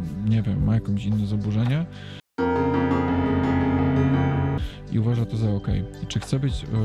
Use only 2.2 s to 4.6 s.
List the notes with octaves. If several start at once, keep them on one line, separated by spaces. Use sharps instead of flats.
F2 A#4
C#3
F2
F2 G#4
F#1
G#3
F2 G#4
C#3
F#1
C#3
F2
F2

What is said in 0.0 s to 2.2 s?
nie wiem, ma jakieś inne zaburzenie